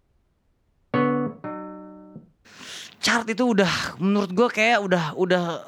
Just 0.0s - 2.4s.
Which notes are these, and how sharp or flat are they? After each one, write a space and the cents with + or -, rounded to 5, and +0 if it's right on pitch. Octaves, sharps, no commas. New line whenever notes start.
D3 -20 B3 -5 C#5 +0
F#3 +40 D#4 -35